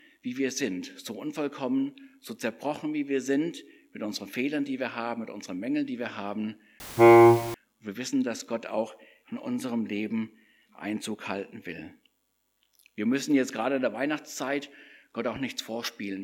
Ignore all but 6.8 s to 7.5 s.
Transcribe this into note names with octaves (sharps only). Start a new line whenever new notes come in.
A#2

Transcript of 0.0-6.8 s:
wie wir sind, so unvollkommen, so zerbrochen, wie wir sind, mit unseren Fehlern, die wir haben, mit unseren Mängeln, die wir haben.